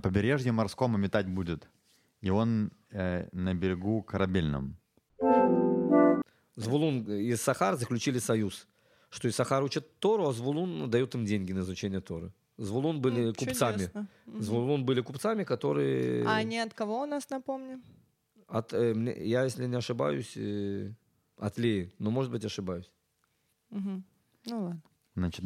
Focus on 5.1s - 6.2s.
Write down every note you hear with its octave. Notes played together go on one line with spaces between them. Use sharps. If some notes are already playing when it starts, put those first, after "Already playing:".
C4 A4 C5 F5 A5
B3
G3
F3
G3
D4 F4 B4 E5